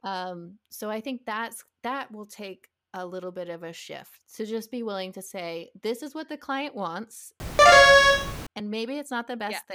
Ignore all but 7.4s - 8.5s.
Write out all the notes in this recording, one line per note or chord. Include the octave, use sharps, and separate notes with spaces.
D5
F5
C#5